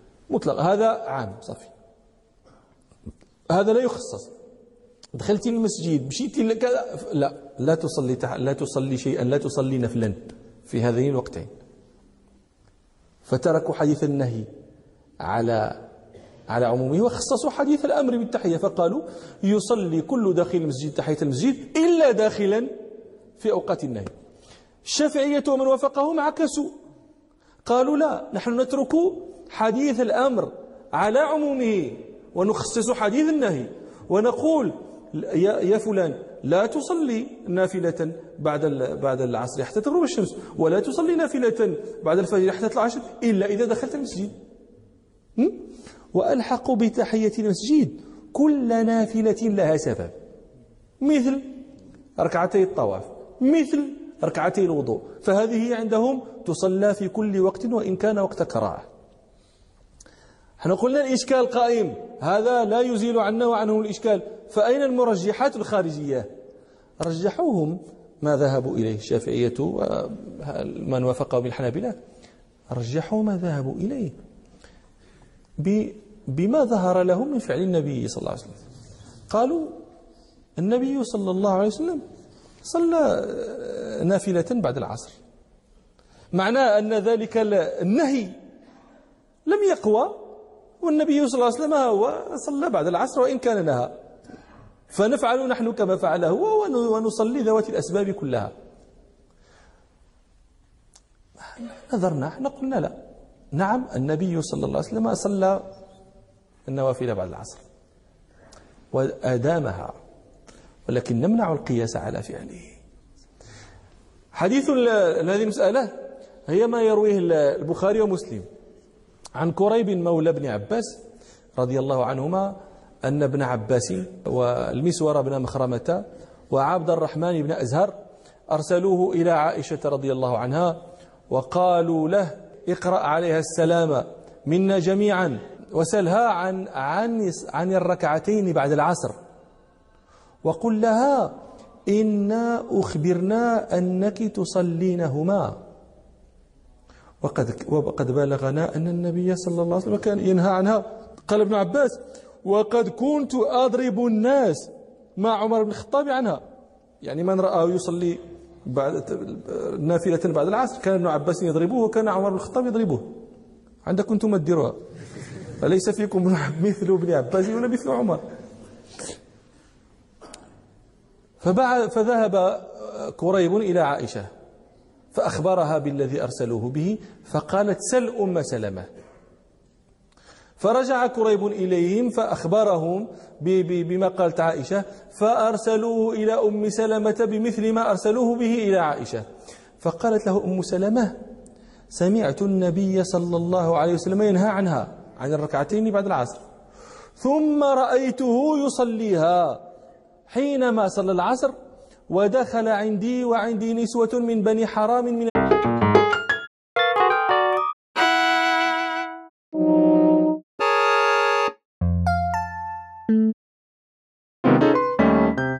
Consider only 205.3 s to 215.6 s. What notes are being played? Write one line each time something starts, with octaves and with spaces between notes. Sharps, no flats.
C2
G#4
A#2
G#2
G#4
F6
G#6
A#4 B4 F5 C#6 A6
F#4 G#4 A4 C6 D#6
G5 G#5 F6
F#4 D5 A#5
D6 D#6
E4 F#5
F3 F#3 D#4
G#4 A#4 C#5 A5 D#6 F6
F2
F5
A5
A3
C3 D#3 G#3 B3 C4 F4
C#4 D#4 F4 G#4 A4
B4 C6
D#2 G3 A3 C#4 D#5 B6
C3 G6